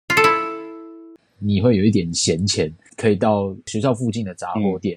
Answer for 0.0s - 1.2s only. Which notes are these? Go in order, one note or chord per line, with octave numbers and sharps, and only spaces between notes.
F4
A4
E4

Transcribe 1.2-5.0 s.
你会有一点闲钱，可以到学校附近的杂货店。